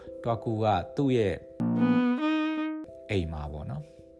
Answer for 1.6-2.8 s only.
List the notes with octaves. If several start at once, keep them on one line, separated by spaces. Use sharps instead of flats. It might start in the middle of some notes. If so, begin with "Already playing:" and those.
Already playing: A#2 F3 A#3 D4
B3
D#4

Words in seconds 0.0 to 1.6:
တွာကူကသူ့ရဲ့